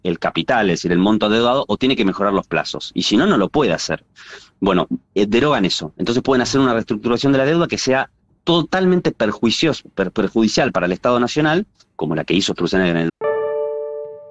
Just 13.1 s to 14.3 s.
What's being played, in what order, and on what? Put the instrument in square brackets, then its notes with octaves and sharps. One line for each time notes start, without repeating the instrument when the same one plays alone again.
[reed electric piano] A4 D5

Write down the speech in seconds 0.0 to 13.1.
el capital, es decir, el monto adeudado, o tiene que mejorar los plazos. Y si no, no lo puede hacer. Bueno, eh, derogan eso. Entonces pueden hacer una reestructuración de la deuda que sea totalmente perjuicioso, per- perjudicial para el Estado Nacional, como la que hizo Sturzenegger en el